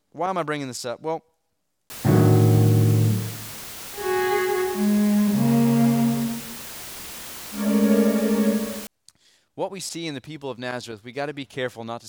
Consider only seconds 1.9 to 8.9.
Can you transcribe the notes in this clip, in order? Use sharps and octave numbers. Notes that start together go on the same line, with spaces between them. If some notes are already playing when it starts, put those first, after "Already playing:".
A2 D3 D#3 F3 F#3
F#4 G#4
G#3
C#3 A#3
G#3 A3 C#4 A#4 C#5 D5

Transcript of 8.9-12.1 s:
what we see in the people of Nazareth, we got to be careful not to